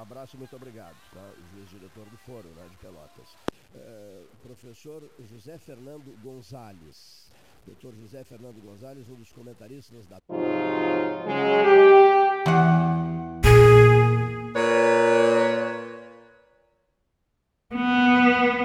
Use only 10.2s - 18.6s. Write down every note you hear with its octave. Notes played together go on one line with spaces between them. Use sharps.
G#2 C3 F3 F#3 D#4 F4
C#3 F#3 G#3
G4
E2 F#5
A#2 G#4
A#2 B4 C#5
B3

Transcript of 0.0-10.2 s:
abraço, muito obrigado, tá? juiz-diretor do Foro né, de Pelotas. É, professor José Fernando Gonzalez. Doutor José Fernando Gonzalez, um dos comentaristas da